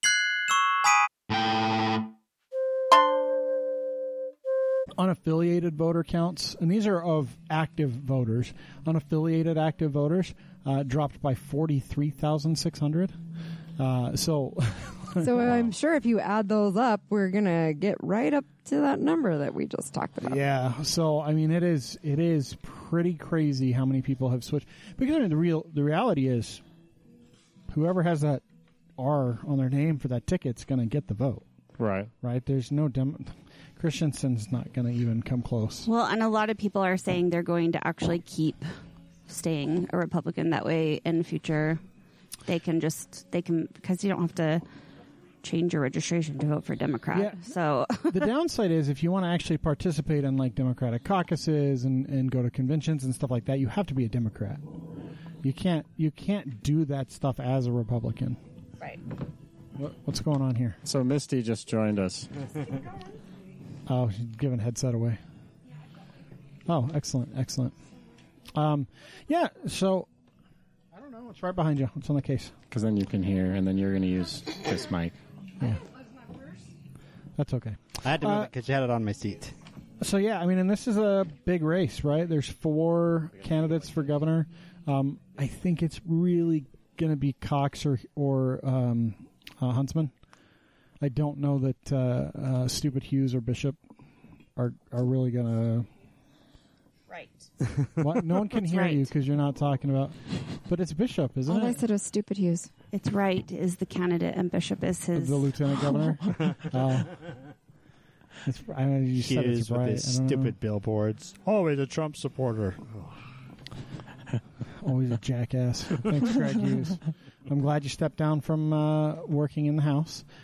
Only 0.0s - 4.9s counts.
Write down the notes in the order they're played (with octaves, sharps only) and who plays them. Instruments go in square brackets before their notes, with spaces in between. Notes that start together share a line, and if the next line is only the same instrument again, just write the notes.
[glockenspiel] F#6 G#6 C7 F#7
C#6 E6 E7
G#5 B5 D#6 B6 D7 D#7
[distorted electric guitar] A2 G5
[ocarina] C5
[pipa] D4 C6
[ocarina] C5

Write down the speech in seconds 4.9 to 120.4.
unaffiliated voter counts, and these are of active voters. Unaffiliated active voters uh, dropped by forty three thousand six hundred. Uh, so, So I'm sure if you add those up, we're gonna get right up to that number that we just talked about. yeah. So I mean, it is it is pretty crazy how many people have switched. Because I mean, the real the reality is, whoever has that R on their name for that ticket's going to get the vote. Right. Right? There's no dem- Christensen's not going to even come close. Well, and a lot of people are saying they're going to actually keep staying a Republican. That way, in future, they can just they can because you don't have to change your registration to vote for Democrat. Yeah. So the downside is if you want to actually participate in like Democratic caucuses and, and go to conventions and stuff like that, you have to be a Democrat. You can't you can't do that stuff as a Republican. Right. What, what's going on here? So Misty just joined us. Oh, she's giving headset away. Oh, excellent, excellent. Um, yeah. So I don't know. It's right behind you. It's on the case. Because then you can hear, and then you're going to use this mic. Yeah. That's okay. I had to move Uh, it because you had it on my seat. So yeah, I mean, and this is a big race, right? There's four candidates for governor. Um, I think it's really going to be Cox or or um, uh, Huntsman. I don't know that uh, uh, Stupid Hughes or Bishop are are really going to. Right. What? No one can That's hear you because you're not talking about. But it's Bishop, isn't All I it? said was stupid Hughes. It's right is the candidate and Bishop is his. The lieutenant governor. oh. It's, I mean, you said Hughes it's with right. his I don't know. stupid billboards. Always a Trump supporter. Always a jackass. Thanks, Greg Hughes. I'm glad you stepped down from uh, working in the House,